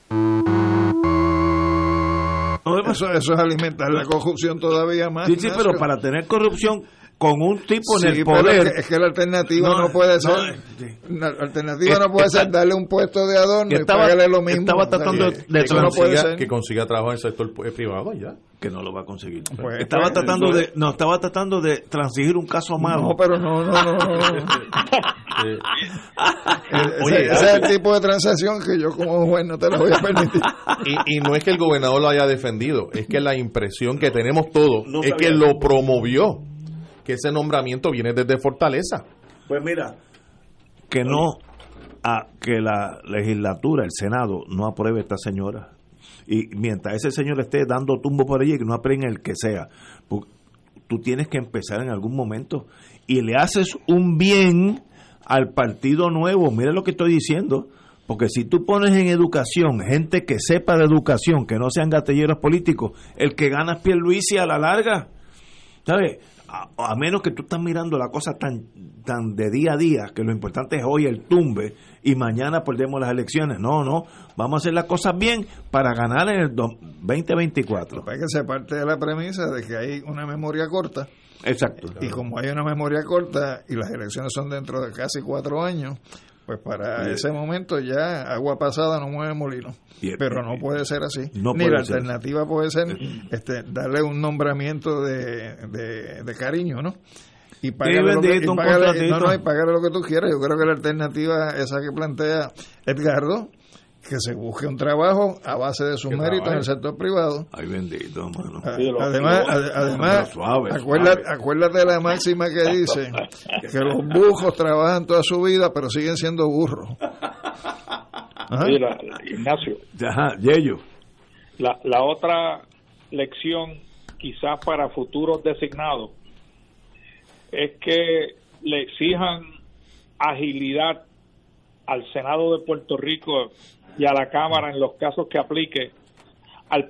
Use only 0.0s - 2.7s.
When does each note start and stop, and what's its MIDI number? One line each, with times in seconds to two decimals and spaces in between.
0.11 0.40 45
0.11 2.25 64
0.46 0.91 44
0.46 0.91 54
1.04 2.56 40
1.04 2.56 73
1.04 2.56 84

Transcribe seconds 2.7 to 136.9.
eso, eso, es alimentar la corrupción todavía más. Sí, sí, pero para tener corrupción con un tipo en el poder. Es que, la alternativa no, puede ser. La alternativa no puede ser darle un puesto de adorno y pagarle lo mismo. Estaba tratando de, que, consiga, que consiga trabajo en el sector privado ya. Que no lo va a conseguir. Pues, estaba pues, tratando de no estaba tratando de transigir un caso malo. No, pero no, no, no. Oye, ese, es el tipo de transacción que yo como juez no te la voy a permitir. Y, y, no es que el gobernador lo haya defendido, es que la impresión que tenemos todos es que lo promovió que ese nombramiento viene desde Fortaleza. Pues mira, que no, a, que la legislatura, el Senado, no apruebe a esta señora. Y mientras ese señor esté dando tumbo por allí, que no aprueben el que sea. Tú tienes que empezar en algún momento y le haces un bien al Partido Nuevo. Mira lo que estoy diciendo. Porque si tú pones en educación gente que sepa de educación, que no sean gatilleros políticos, el que gana es Pierluisi a la larga. ¿Sabes? A, menos que tú estás mirando la cosa tan, tan de día a día, que lo importante es hoy el tumbe y mañana perdemos las elecciones. No, no, vamos a hacer las cosas bien para ganar en el 2024. Para que se parte de la premisa de que hay una memoria corta. Exacto. Y como hay una memoria corta y las elecciones son dentro de casi cuatro años, pues para ese momento ya agua pasada no mueve molino. Pero no puede ser así. Ni la alternativa puede ser este, darle un nombramiento de, de, cariño, ¿no? Y pagarle, lo que, y pagarle, no, no, y lo que tú quieras. Yo creo que la alternativa esa que plantea Edgardo que se busque un trabajo a base de sus méritos en el sector privado. Ay, bendito, mano. Además, además acuérdate, acuérdate, de la máxima que dice que los bujos trabajan toda su vida, pero siguen siendo burros. Mira, Ignacio. Ajá, Yello. La, la otra lección, quizás para futuros designados, es que le exijan agilidad al Senado de Puerto Rico y a la Cámara en los casos que aplique al